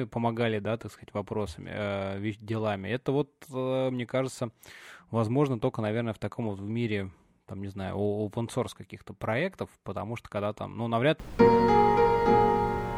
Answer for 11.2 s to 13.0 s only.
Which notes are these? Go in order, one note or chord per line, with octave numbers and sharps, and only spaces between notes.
A#2 F#3 A#3 A#4
G#4
A#4
A#2 F#3 A#3 G#4